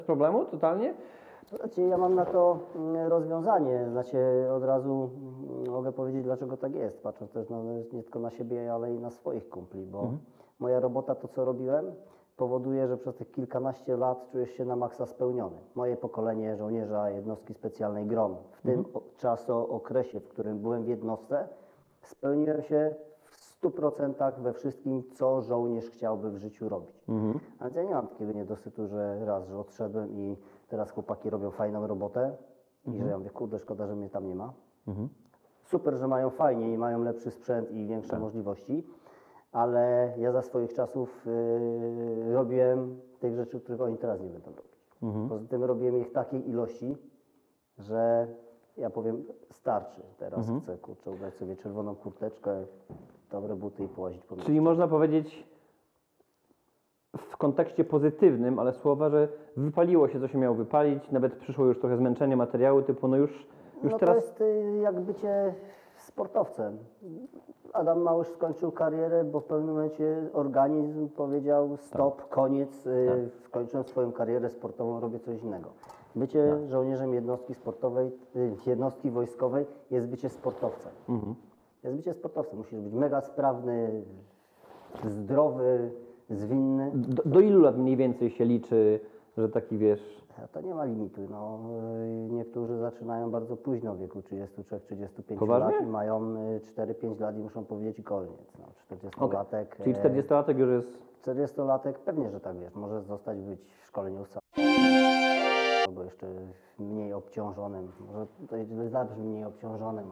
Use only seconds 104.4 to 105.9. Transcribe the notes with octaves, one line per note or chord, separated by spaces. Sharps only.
D4 F4 C5 G5
C4
G4 A#4 D5 F5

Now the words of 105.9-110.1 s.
albo jeszcze mniej obciążonym, może to zabrzmi mniej obciążonym,